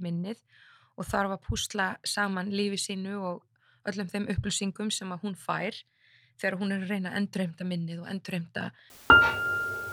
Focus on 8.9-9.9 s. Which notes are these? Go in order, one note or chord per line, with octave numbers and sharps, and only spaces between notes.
F6